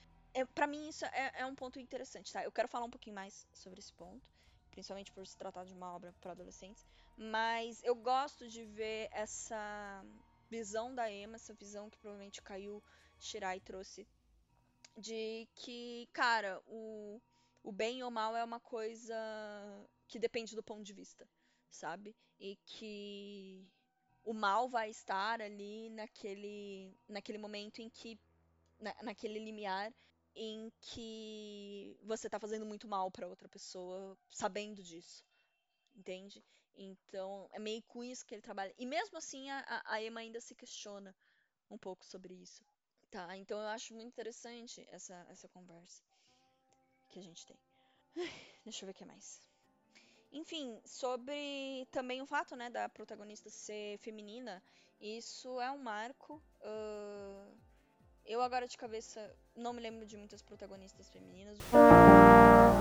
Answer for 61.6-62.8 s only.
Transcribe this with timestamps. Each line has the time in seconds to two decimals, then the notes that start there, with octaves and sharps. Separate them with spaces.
61.74 A#3 D4
61.90 A#1
62.07 G3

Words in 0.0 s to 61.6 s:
é, para mim isso é, é um ponto interessante, tá? Eu quero falar um pouquinho mais sobre esse ponto principalmente por se tratar de uma obra para adolescentes, mas eu gosto de ver essa visão da Emma, essa visão que provavelmente caiu Shirai trouxe de que, cara, o, o bem ou mal é uma coisa que depende do ponto de vista, sabe? E que o mal vai estar ali naquele, naquele momento em que. Na, naquele limiar em que você tá fazendo muito mal para outra pessoa sabendo disso. Entende? Então, é meio com isso que ele trabalha. E mesmo assim, a, a Emma ainda se questiona um pouco sobre isso. Tá? Então eu acho muito interessante essa, essa conversa que a gente tem. Deixa eu ver o que mais. Enfim, sobre também o fato, né, da protagonista ser feminina, isso é um marco. Uh, eu agora de cabeça não me lembro de muitas protagonistas femininas.